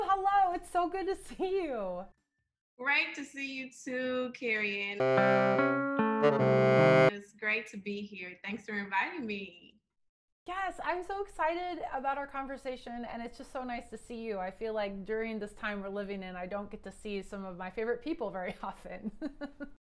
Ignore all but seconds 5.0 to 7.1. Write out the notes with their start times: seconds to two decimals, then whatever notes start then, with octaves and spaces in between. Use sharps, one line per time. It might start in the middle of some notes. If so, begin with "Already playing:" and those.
Already playing: C3
5.18 G3
5.58 C#4
5.99 A3
6.22 D3
6.30 C#3
6.38 C2 C3
6.78 D#3